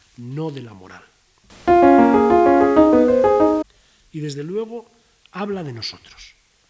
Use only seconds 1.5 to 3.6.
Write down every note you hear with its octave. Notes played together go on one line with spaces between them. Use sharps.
F4
C#4
A#3
G#4
F4
C#4
G#4
D#4
B3
C5
G#4
D#4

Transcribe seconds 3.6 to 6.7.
Y desde luego habla de nosotros